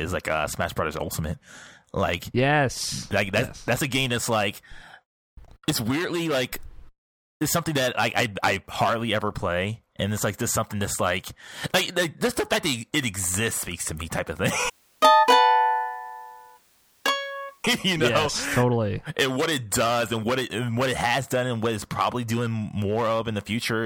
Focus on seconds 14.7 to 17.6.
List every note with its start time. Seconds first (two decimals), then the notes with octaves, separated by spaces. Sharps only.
15.02 D#5 A5
15.28 B4 F#5 A5
17.06 C#5 C#6